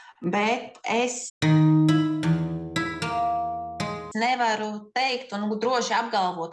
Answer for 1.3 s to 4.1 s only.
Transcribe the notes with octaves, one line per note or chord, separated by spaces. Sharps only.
D#3
E4
E2
E4
A#3
G#3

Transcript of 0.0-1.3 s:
Bet es